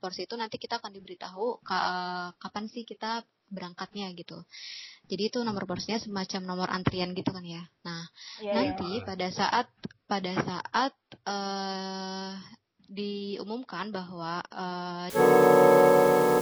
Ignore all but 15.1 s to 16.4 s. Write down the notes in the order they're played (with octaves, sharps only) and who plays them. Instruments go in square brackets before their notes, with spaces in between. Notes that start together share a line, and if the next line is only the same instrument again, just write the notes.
[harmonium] D3 D#3 F#3 B3 A4 C#5